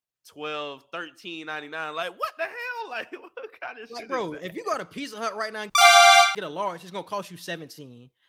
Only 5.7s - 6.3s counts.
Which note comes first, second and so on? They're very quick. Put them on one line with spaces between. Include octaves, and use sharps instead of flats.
D6 F5 G5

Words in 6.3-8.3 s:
get a large, it's gonna cost you 17.